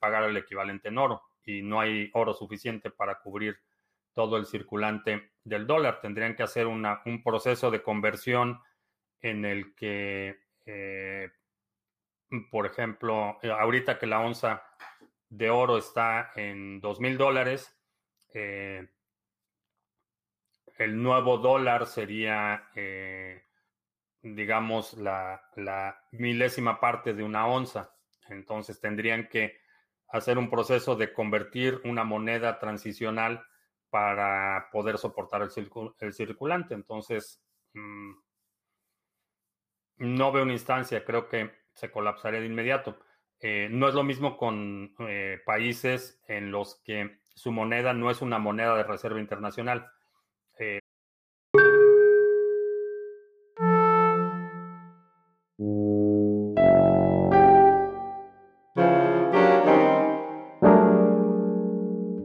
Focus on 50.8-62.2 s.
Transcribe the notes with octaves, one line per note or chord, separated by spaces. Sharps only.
G#4 G6
F3 A4
G#2
F#1 E5
G4 G5
C#3 E3 F3
F#3 A#3 C#4 D4 G4
D#3 G3 C4 C#4 D#4
F#3 G3 A3 D4 G#4 A#4